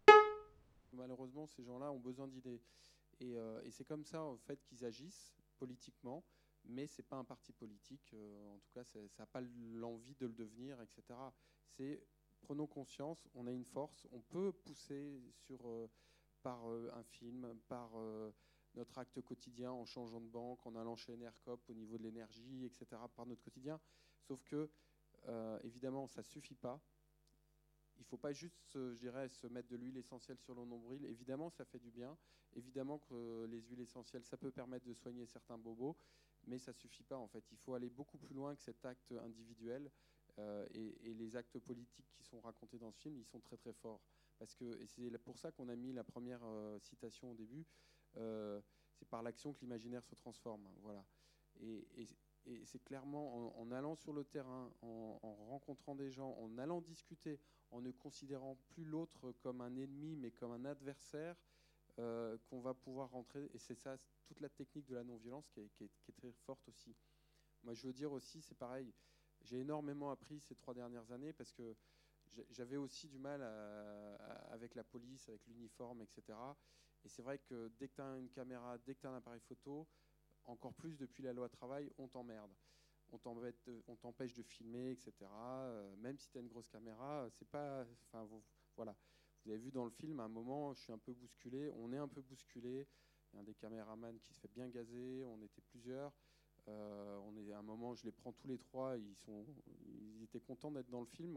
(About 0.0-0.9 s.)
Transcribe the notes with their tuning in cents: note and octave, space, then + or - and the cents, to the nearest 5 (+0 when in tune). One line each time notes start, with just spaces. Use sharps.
G#4 +35